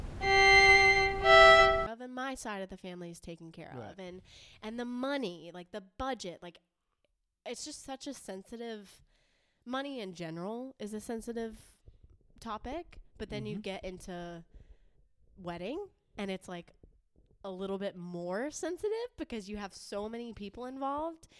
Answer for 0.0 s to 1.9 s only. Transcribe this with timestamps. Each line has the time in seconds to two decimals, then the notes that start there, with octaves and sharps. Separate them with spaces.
0.24 G4 C7
1.21 G4 E5